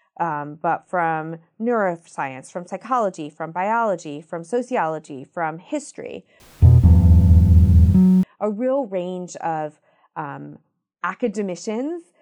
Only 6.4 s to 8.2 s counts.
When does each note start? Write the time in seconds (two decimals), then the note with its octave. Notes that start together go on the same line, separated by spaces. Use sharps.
6.62 F2 B2
6.83 D#1 E2 G2 F3
7.94 F#3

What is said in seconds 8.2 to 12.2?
a real range of um, academicians